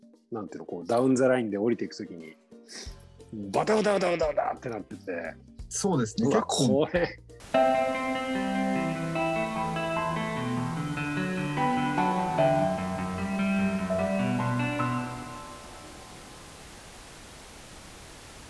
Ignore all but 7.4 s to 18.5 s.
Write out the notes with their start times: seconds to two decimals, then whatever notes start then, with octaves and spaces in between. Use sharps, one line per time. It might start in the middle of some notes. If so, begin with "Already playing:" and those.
7.54 C4 E5 G5
7.75 C4
7.95 C4
8.15 C4
8.35 G3
8.55 C4
8.76 E3
8.95 E3
9.15 E4 G5 B5
9.36 A3
9.56 E2 G5 B5
9.76 E4
9.96 E2 A5 C6
10.16 A3
10.37 B2
10.56 E2
10.77 D3
10.97 D3
11.17 F#3
11.37 D3
11.57 B3 G5 B5
11.77 D3
11.98 F#3 F#5 A5
12.18 E2
12.38 D3 E5 G5
12.58 F#2
12.78 F#2
12.98 F#2
13.18 G3
13.39 G3
13.59 F#2
13.79 F#2
13.90 E5
13.98 G3 D5 F#5
14.19 B2
14.39 B2 A5 C6
14.59 D4
14.79 B2 C6 E6